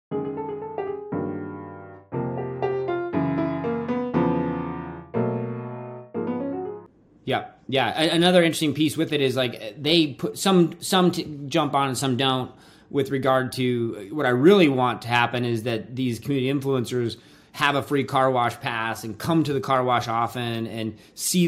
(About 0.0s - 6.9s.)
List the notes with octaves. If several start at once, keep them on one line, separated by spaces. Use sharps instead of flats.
F#2 D#3 G#3 G#4
G#4
A4
G#4
A4
G4
G#4
G2 D#3 F#3 A#3
F2 C3 F3 A#3
G4
G4
F4
F#2 C#3 E3 E4
E4
A#3
B3
E2 C#3 F3 B3
B2 F#3 A3 A#3
G#2 F3 G#3 A#3
B3
C#4
F#4
G#4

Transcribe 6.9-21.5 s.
Yeah, yeah. Another interesting piece with it is like they put some some t- jump on and some don't. With regard to what I really want to happen is that these community influencers have a free car wash pass and come to the car wash often and see